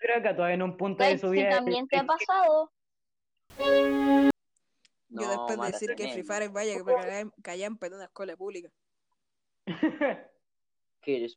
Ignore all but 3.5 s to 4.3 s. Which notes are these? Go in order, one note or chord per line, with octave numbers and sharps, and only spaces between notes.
C#4 G#4 C#5